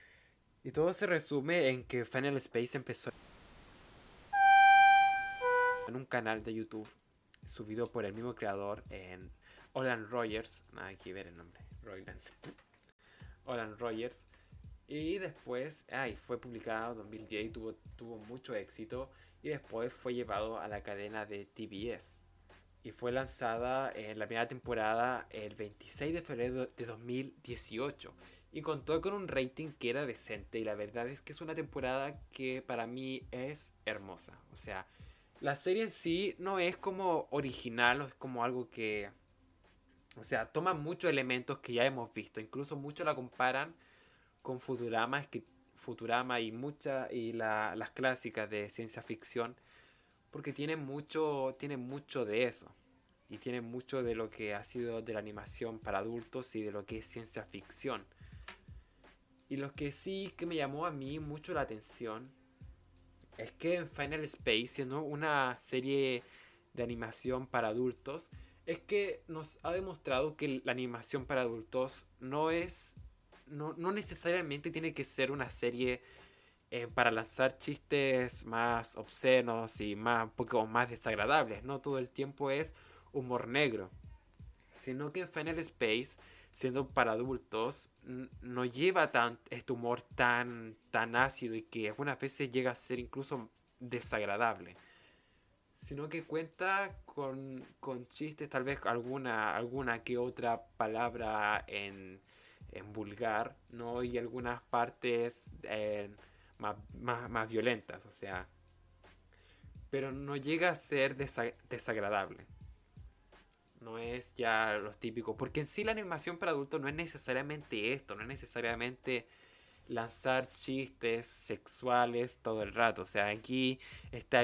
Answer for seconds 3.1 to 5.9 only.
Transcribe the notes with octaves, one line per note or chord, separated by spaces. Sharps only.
G5
B4